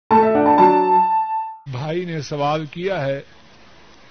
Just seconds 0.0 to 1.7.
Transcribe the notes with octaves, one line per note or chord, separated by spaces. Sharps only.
A3 A5
E5
D4 F#5
A5
F#3 A5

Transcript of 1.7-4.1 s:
بھائی نے سوال کیا ہے